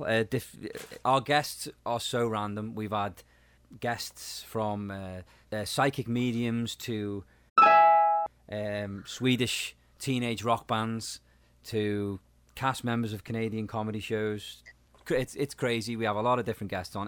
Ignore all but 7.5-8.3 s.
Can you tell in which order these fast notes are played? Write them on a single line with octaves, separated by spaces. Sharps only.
E6 G#5 E5